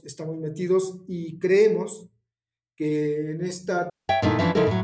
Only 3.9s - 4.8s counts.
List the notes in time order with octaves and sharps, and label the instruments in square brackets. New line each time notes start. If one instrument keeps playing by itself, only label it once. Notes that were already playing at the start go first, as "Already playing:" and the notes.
[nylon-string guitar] C#5 E5 G5
A#2 D#3 A3 D#4 E4
E3 F3 C#4 D4 E4
C#3 F3 D#4 E4 A4 A#4
A2 F#3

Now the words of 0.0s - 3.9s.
estamos metidos y creemos que en esta